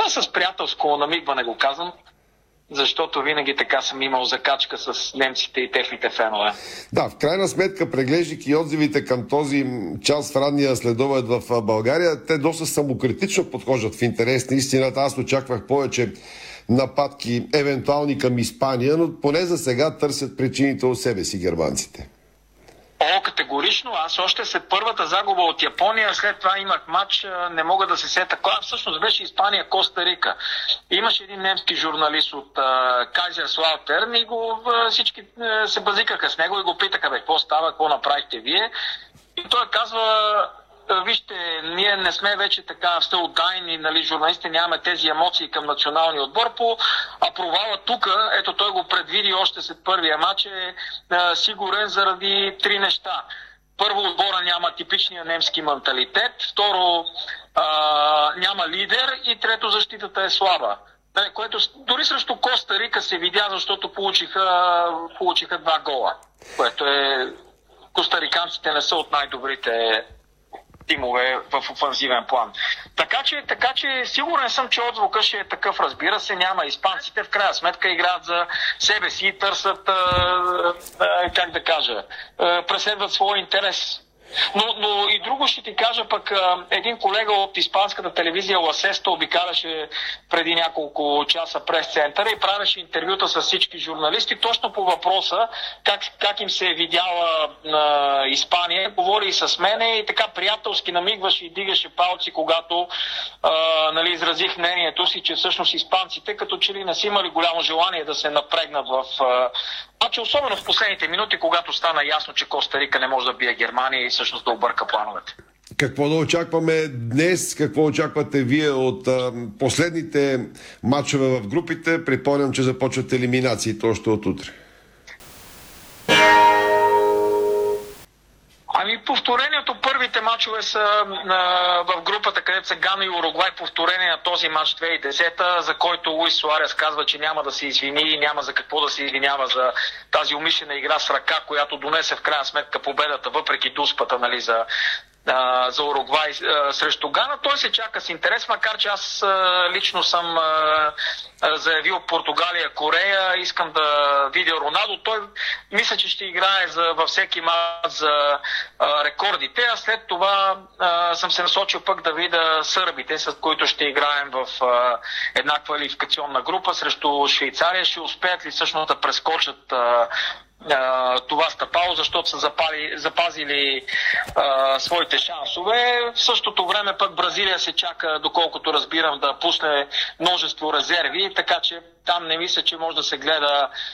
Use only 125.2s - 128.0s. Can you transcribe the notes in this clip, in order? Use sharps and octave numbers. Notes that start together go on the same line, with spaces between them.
G#2 A#3